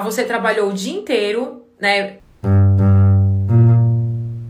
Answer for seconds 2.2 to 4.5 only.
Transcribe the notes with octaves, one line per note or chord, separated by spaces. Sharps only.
G2
G2
A#2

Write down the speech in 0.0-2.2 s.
Você trabalhou o dia inteiro, né?